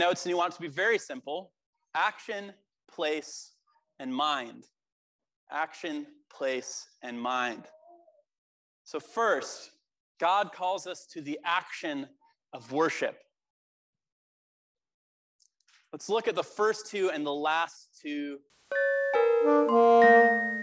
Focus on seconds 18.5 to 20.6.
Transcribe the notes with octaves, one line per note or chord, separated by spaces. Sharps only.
C#5 A6
A#4 B4 G#5
D4
A#3 C6
A3 A#6